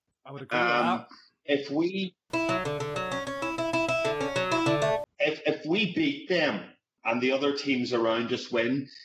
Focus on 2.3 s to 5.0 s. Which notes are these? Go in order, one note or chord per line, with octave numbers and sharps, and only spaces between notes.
E4
F#3
D3
D3
F#3
C#4
C#4
E4
E4
E4
E4
D3
C#4
F#3
E4
D3
A3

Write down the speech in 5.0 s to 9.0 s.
if if we beat them, and the other teams around us win,